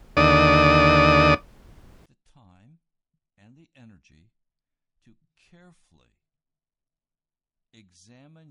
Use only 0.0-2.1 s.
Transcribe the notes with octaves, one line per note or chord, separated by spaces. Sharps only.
D#2 D3 D5 D#6